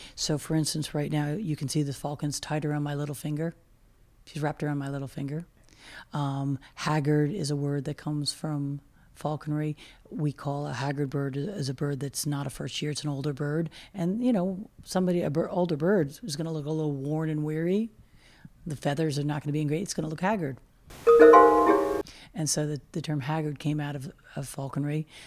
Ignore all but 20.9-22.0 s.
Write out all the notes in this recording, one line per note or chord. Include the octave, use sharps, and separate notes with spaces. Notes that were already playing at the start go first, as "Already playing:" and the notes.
A#4 D#6
D#4 A4 A#4 C5 E5 E6
G4 B4 C5 F5 G#5 C6
E4 G4 G#4 C#5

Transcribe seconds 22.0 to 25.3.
And so the, the term haggard came out of, of falconry.